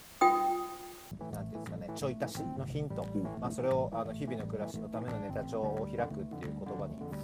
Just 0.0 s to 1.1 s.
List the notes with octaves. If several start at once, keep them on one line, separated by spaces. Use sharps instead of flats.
F4 G5 D#6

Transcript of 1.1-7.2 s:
なんていうんですかねちょい足しのヒント、うん。まあ、それをあの日々の暮らしのためのネタ帳を開くっていう言葉に、